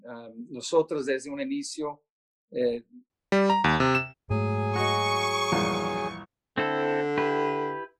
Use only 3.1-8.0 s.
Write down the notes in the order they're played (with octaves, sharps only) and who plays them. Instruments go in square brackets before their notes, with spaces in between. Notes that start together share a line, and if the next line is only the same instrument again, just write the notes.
[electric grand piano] G3
A#5
D#2
C3
E7
[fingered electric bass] G#2 A3 [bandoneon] F#3 G#4 G#5
[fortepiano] F#4 D#5 [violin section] C#6
[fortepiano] A#1 E2 G2
[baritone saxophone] D3 [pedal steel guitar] C4 E4 A4
[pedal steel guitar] E4 G4 B4